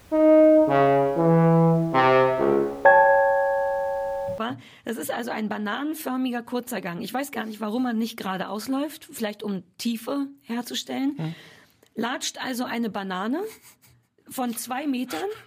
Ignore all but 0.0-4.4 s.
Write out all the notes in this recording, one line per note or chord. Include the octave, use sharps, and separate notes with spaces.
D#4
C#3
E3
C3
C#2
C#5 G5 A5 G#6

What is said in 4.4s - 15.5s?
war. Das ist also ein bananenförmiger kurzer Gang. Ich weiß gar nicht, warum man nicht gerade ausläuft, vielleicht um Tiefe herzustellen. Latscht also eine Banane von zwei Metern,